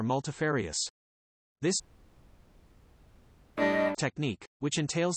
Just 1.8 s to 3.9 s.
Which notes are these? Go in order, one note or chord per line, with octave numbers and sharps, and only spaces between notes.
A2 G3 D4 D#5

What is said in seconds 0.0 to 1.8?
multifarious. This